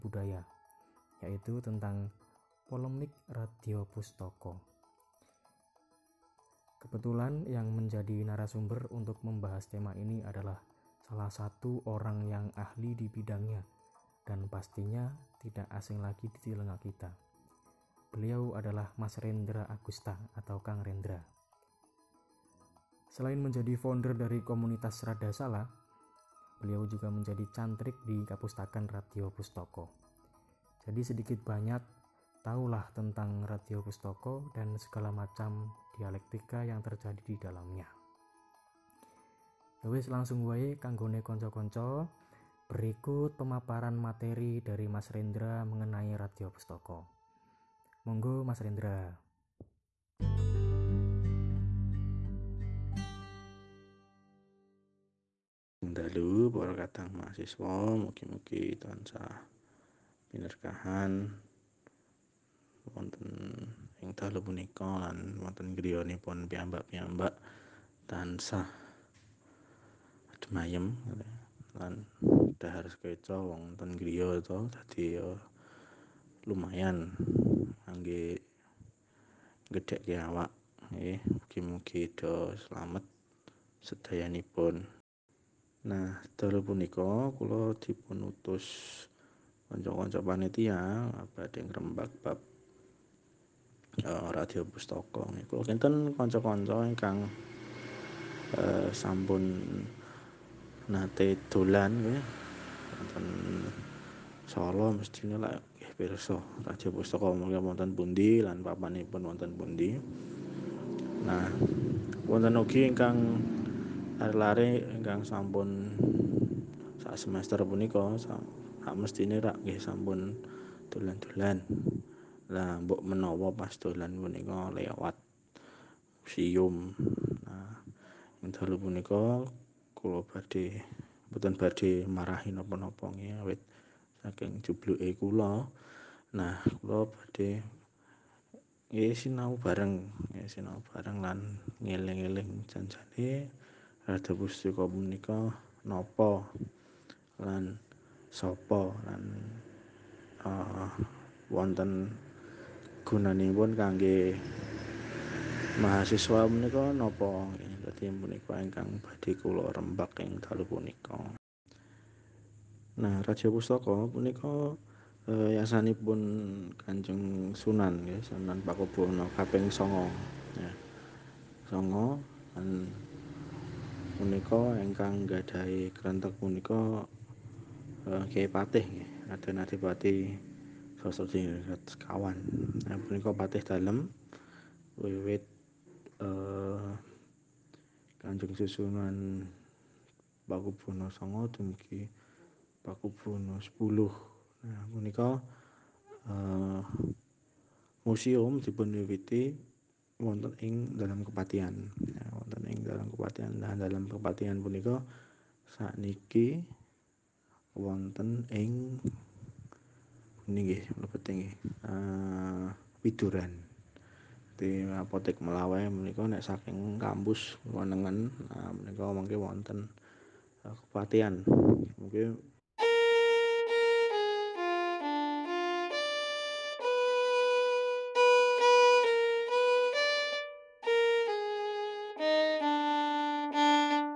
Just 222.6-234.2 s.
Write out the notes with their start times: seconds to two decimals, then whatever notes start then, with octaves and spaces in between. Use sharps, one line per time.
222.79 A#4
223.68 A#4
224.12 G#4
224.57 F4
225.03 D4
225.47 F4
225.92 D5
226.81 B4
228.15 B4
228.60 B4
229.05 A#4
229.50 B4
229.94 D5
230.84 A#4
231.29 G#4
232.19 D#4
232.63 D4
233.53 D4